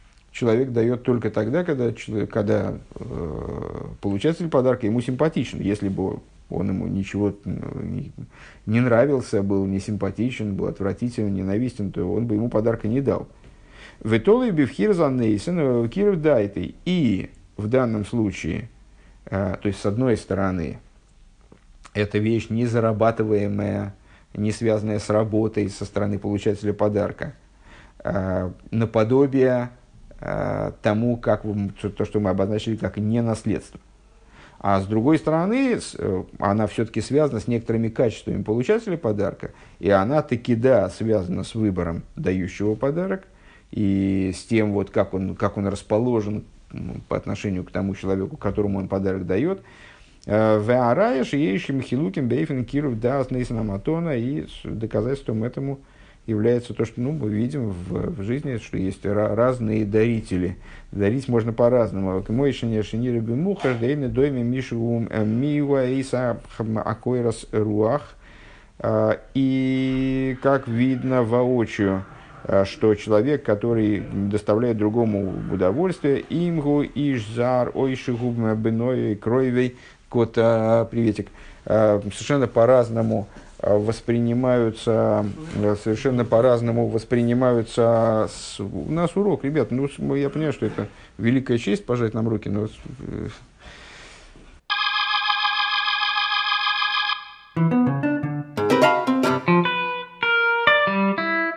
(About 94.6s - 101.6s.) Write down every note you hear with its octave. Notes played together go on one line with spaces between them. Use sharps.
G#5 C6 D6 D#6 G#6
E3
B3
C#3
D4
D3
G#2
C4 G4 A#4 B4
F#4 D#5 F5 A5 B5
C4
G2 C3 E3 F#3 G3
F3
B4
A#4
D5
G3
E4